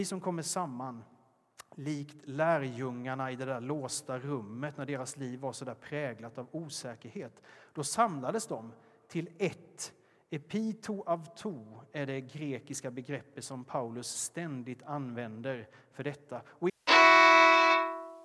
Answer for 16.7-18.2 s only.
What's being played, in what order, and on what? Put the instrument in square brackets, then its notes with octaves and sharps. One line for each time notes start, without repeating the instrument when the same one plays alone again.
[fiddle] E4 F#4